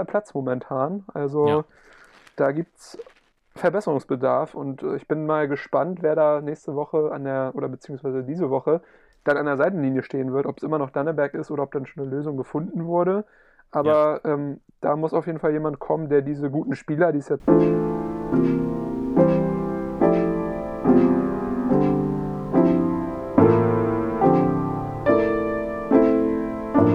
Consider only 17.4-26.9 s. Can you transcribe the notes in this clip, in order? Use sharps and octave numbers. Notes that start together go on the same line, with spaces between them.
E3 A3 D4 F4 C5
C3 E3 A#3 F4 A#4
E3 G3 C4 G4 C5
F3 A3 E4 G4 D5
E2 C3 G3 C4 F4
D3 G3 C4
G2 F3 C4 E4
A2 E3 A#3 F4 A4
D3 F3 C4 G4
A3 E4 A#4 D5
A3 C4 E4
A2 F3 A#3 D4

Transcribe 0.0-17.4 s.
Platz momentan. Also ja. da gibt es Verbesserungsbedarf und äh, ich bin mal gespannt, wer da nächste Woche an der, oder beziehungsweise diese Woche, dann an der Seitenlinie stehen wird, ob es immer noch Danneberg ist oder ob dann schon eine Lösung gefunden wurde. Aber ja. ähm, da muss auf jeden Fall jemand kommen, der diese guten Spieler, die es ja